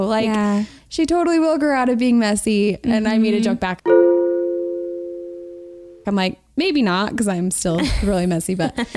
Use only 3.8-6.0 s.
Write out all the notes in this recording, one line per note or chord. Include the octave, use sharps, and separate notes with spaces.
F4 A4 C5